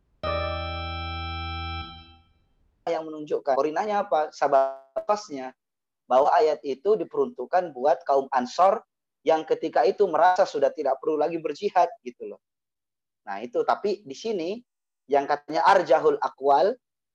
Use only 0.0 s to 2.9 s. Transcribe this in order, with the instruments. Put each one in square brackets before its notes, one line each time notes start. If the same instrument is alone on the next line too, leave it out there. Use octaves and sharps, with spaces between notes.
[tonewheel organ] E2 G5 E6 [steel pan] D5 D#5